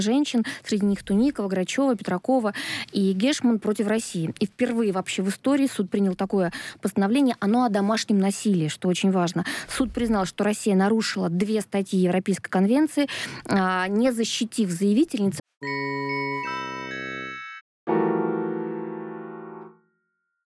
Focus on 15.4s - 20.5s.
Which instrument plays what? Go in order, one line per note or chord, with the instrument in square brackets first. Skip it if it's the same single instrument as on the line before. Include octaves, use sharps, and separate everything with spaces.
[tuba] C#3 [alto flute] B5 [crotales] A#6 B6 C#7
[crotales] C#7
[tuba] C2 [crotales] E6 G6 E7
[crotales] G#6
[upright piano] E3 F3 G3 A3 F#4 A#4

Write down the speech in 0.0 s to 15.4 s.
женщин, среди них Туникова, Грачева, Петракова и Гешман против России. И впервые вообще в истории суд принял такое такое постановление, оно о домашнем насилии, что очень важно. Суд признал, что Россия нарушила две статьи Европейской конвенции, а, не защитив заявительниц